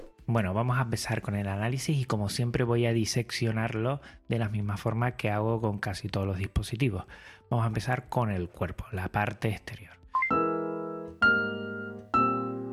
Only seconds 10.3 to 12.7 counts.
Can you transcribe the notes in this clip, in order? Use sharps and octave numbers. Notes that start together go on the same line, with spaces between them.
E3 G#3 E4 A#4 E6
G#2 G3 A#3 F6
A#2 G3 C4 E6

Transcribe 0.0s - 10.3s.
Bueno, vamos a empezar con el análisis y como siempre voy a diseccionarlo de la misma forma que hago con casi todos los dispositivos. Vamos a empezar con el cuerpo, la parte exterior.